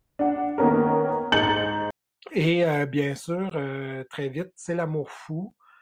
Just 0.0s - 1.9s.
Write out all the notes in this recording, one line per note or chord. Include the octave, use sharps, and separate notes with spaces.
D4 F#5
D#3 A#3 B3 C#4 A#4
G#2 A#5 G6 A6 C#7 F#7